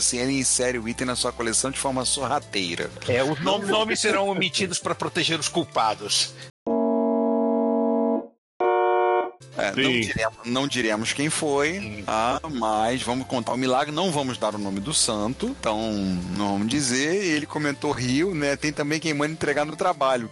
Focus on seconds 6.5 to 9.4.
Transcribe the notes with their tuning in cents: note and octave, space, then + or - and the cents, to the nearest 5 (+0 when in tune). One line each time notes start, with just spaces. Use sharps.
A#3 +0 C#4 +10 E4 +0
F#4 -30 A#4 +0 D5 +0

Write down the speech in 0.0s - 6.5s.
Assim ele insere o item na sua coleção de forma sorrateira. É, os nomes, nomes serão omitidos para proteger os culpados.